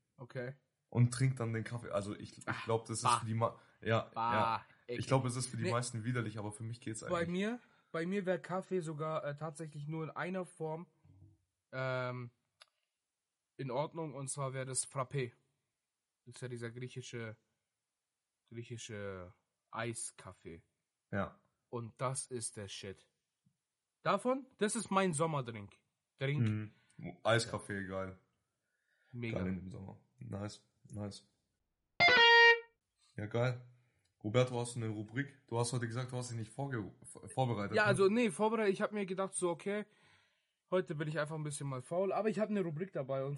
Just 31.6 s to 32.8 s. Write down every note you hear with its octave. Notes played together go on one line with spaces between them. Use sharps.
F5
B4
A#4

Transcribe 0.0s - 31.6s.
Okay. und trinke dann den Kaffee. Also ich, ich glaube, das ist bah. für die, Ma ja, ja, ich glaube, es ist für die Nee. meisten widerlich, aber für mich geht's Bei eigentlich. mir, bei mir wäre Kaffee sogar äh, tatsächlich nur in einer Form ähm, in Ordnung und zwar wäre das Frappé. Das ist ja dieser griechische griechische Eiskaffee Ja, und das ist der Shit. Davon, das ist mein Sommerdrink. Drink mhm. Eiskaffee, geil. mega. Geil dem Sommer. Nice, nice.